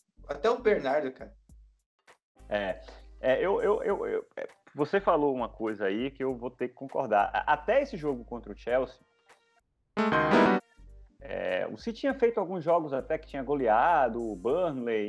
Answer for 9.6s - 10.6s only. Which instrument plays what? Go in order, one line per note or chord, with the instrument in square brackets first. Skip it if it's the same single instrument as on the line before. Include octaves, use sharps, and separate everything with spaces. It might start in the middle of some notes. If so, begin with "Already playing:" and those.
[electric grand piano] G#3 A3
C#2 D#3 F#4 D#5 C6 G6
G3 G#3 A#3 B3 D#4 E4
F#3 G3 B3 D4 F#4